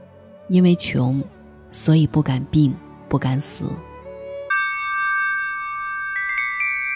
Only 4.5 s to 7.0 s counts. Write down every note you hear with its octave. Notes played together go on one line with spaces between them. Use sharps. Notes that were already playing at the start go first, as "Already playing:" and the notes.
Already playing: D6 G6 C#7
B6
C7
C#7
D7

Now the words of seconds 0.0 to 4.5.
：“因为穷，所以不敢病，不敢死。”